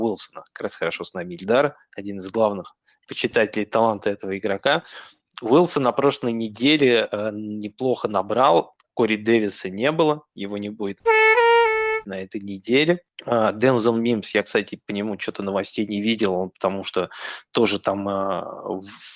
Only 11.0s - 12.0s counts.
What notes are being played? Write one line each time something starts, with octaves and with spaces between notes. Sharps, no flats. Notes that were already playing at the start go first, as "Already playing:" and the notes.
A#4
A4
B4
A#4
A4